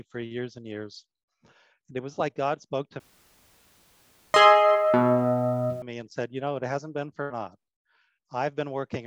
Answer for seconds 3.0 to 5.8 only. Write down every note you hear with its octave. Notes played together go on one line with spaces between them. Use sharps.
G#4 D#5 C6 E6
B2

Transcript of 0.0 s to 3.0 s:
for years and years. And it was like God spoke to